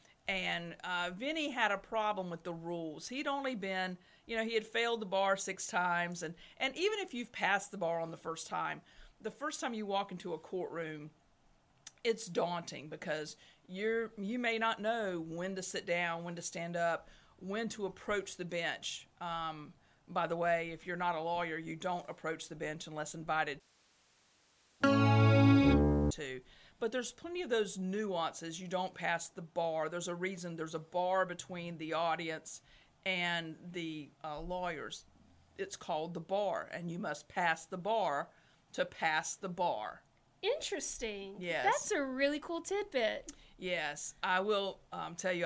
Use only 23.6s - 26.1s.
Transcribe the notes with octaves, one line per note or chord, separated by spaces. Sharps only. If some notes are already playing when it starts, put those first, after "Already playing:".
A2 C#4
D2